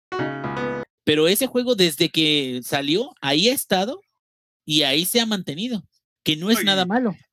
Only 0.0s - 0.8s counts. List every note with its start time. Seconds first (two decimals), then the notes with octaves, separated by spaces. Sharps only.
0.12 F#4
0.19 C#3 D#4
0.44 C#2
0.57 B3